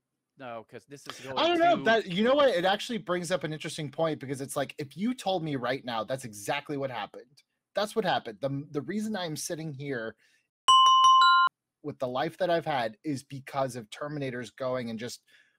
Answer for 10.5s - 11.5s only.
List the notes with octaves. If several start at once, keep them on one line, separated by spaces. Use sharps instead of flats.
C6 F#7
C6
C6
F6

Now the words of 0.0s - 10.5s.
no, because this is going. I don't know to- that you know what it actually brings up an interesting point because it's like if you told me right now that's exactly what happened. That's what happened. The the reason I'm sitting here